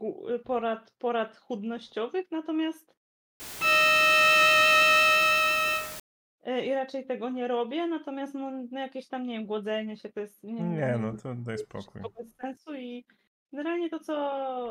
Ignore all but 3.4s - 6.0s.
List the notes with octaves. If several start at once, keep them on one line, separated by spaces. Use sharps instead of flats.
D#5 E6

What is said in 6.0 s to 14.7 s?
e, i raczej tego nie robię, natomiast no, no jakieś tam, nie wiem, głodzenie się to jest... Nie, nie no to daj spokój. Bez sensu i generalnie to, co,